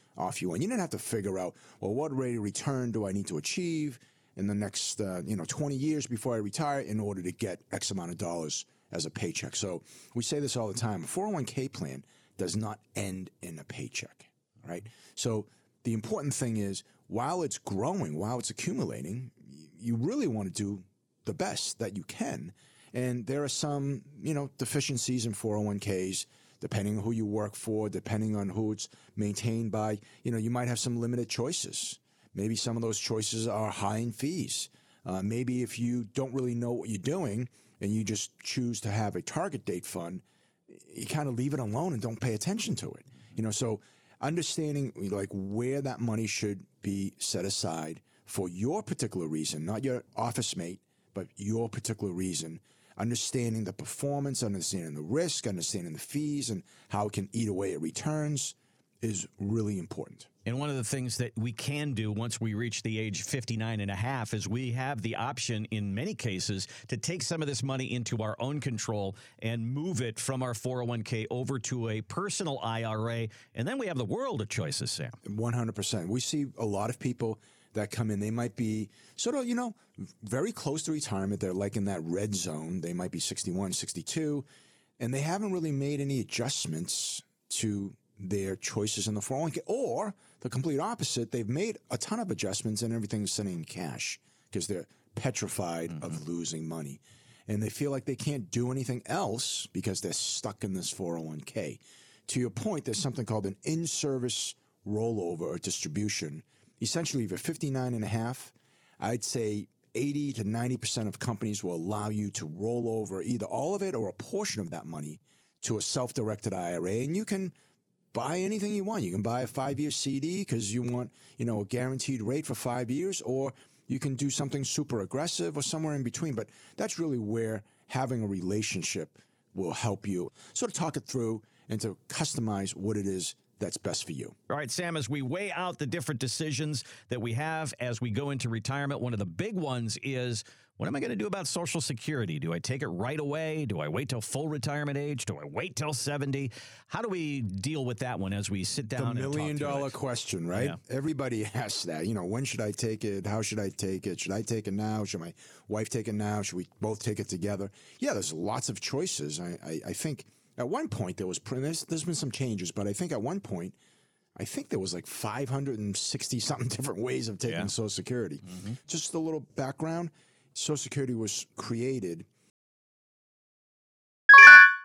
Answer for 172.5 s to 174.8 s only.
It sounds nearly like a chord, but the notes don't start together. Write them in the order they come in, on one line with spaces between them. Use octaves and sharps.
G#6 C#6 D7 A6 F#6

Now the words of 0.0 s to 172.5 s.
off you went. You didn't have to figure out, well, what rate of return do I need to achieve in the next, uh, you know, 20 years before I retire in order to get X amount of dollars as a paycheck. So we say this all the time. A 401k plan does not end in a paycheck, right? So the important thing is while it's growing, while it's accumulating, you really want to do the best that you can. And there are some, you know, deficiencies in 401ks depending on who you work for, depending on who it's maintained by. You know, you might have some limited choices. Maybe some of those choices are high in fees. Uh, maybe if you don't really know what you're doing and you just choose to have a target date fund, you kind of leave it alone and don't pay attention to it. You know, so understanding like where that money should be set aside for your particular reason, not your office mate, but your particular reason understanding the performance, understanding the risk, understanding the fees, and how it can eat away at returns is really important. And one of the things that we can do once we reach the age 59 and a half is we have the option in many cases to take some of this money into our own control and move it from our 401k over to a personal IRA. And then we have the world of choices, Sam. 100%. We see a lot of people that come in. They might be sort of, you know, very close to retirement. They're like in that red zone. They might be 61, 62, and they haven't really made any adjustments to their choices in the 401k. Or the complete opposite, they've made a ton of adjustments and everything's sitting in cash because they're petrified mm-hmm. of losing money. And they feel like they can't do anything else because they're stuck in this 401k. To your point, there's something called an in service rollover or distribution essentially if you're 59 and a half, I'd say 80 to 90% of companies will allow you to roll over either all of it or a portion of that money to a self-directed IRA and you can buy anything you want. You can buy a 5-year CD cuz you want, you know, a guaranteed rate for 5 years or you can do something super aggressive or somewhere in between, but that's really where having a relationship will help you sort of talk it through and to customize what it is that's best for you. All right, Sam, as we weigh out the different decisions that we have as we go into retirement, one of the big ones is what am I going to do about Social Security? Do I take it right away? Do I wait till full retirement age? Do I wait till 70? How do we deal with that one as we sit down the million dollar it? question, right? Yeah. Everybody asks that. You know, when should I take it? How should I take it? Should I take it now? Should my wife take it now? Should we both take it together? Yeah, there's lots of choices. I, I, I think– at one point, there was there's, there's been some changes, but I think at one point, I think there was like 560 something different ways of taking yeah. Social Security. Mm-hmm. Just a little background: Social Security was created